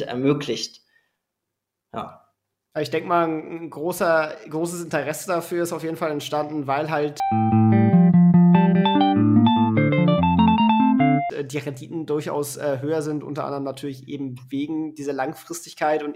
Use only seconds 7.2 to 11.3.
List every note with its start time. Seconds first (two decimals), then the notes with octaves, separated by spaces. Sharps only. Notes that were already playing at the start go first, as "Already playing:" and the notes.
Already playing: G5
7.32 A2
7.52 A2
7.72 G3
7.93 F3
8.14 F3
8.34 F3
8.54 G3 A5
8.75 G3
8.85 A5
8.95 D4
9.01 G5
9.16 A2
9.36 A#3
9.46 A5
9.56 A2
9.77 D3 C5
9.92 C5
9.98 F3
10.08 D5
10.18 F2 A5
10.38 A3 A#5
10.48 A5
10.58 A3 A#5
10.69 A5
10.80 C4
10.99 D3 F5